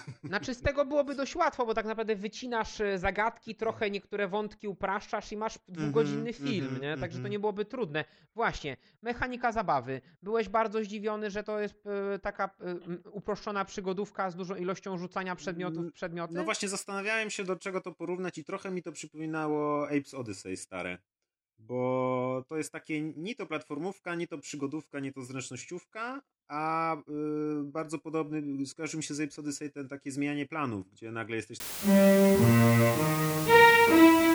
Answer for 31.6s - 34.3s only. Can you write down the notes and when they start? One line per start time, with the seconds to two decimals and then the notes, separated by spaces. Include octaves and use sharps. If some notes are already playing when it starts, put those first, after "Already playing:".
31.85 G3
32.40 A#2
32.98 D#3
33.48 A#4
33.92 E4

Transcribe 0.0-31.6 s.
Znaczy z tego byłoby dość łatwo, bo tak naprawdę wycinasz e, zagadki, trochę niektóre wątki upraszczasz i masz dwugodzinny Mhm, film, mhm, nie? Także to mhm. nie byłoby trudne. Właśnie, mechanika zabawy. Byłeś bardzo zdziwiony, że to jest e, taka e, uproszczona przygodówka z dużą ilością rzucania przedmiotów w przedmioty? No właśnie zastanawiałem się, do czego to porównać i trochę mi to przypominało Apes Odyssey stare. Bo to jest takie ni to platformówka, ni to przygodówka, ni to zręcznościówka, a y, bardzo podobny, skojarzył mi się z Apes Odyssey ten takie zmianie planów, gdzie nagle jesteś